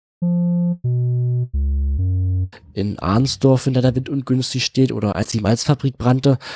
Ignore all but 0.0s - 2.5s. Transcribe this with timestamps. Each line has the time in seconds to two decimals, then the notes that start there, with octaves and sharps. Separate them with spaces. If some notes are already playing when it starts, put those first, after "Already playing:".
0.22 F3
0.84 B2
1.53 C#2
1.98 F#2